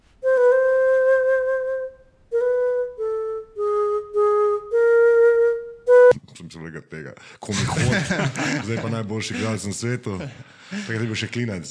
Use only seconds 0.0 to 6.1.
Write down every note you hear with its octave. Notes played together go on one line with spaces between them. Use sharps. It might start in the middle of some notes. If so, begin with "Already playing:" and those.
C5
B4
C5
A#4
B4
A4
G#4
G#4
A#4
B4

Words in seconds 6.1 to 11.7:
sem se lega tega, ko mi hodi, zdaj pa najboljši igralec na svetu, takrat je bil še klinec.